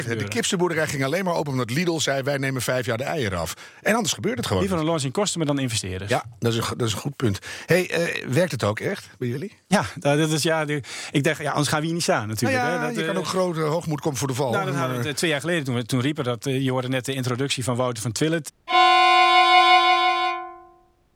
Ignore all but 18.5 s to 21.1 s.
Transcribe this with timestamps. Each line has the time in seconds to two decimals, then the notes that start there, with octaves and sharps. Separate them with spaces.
18.70 F4 F#5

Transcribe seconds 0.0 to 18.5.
De gebeuren. kipstenboerderij ging alleen maar open omdat Lidl zei: wij nemen vijf jaar de eieren af. En anders gebeurt het gewoon. Liever een launching customer dan investeren. Ja, dat is, een, dat is een goed punt. Hey, eh, werkt het ook echt bij jullie? Ja, dat dat is ja. de- ik dacht, ja, anders gaan we hier niet staan Nou natuurlijk. ja, hè. Dat, je kan eh, ook grote hoogmoed komen voor de val. Nou, dat hadden we Maar- eh, twee jaar geleden toen, we, toen riepen dat. eh, je hoorde net de introductie van Wouter van Twillet.